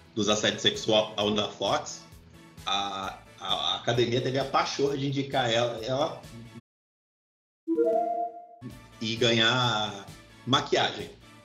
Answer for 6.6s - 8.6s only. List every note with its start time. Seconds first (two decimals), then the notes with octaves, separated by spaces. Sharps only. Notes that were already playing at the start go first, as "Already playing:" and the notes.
7.68 E4
7.76 A#4
7.85 E5
7.94 F5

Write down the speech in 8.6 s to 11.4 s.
e ganhar maquiagem,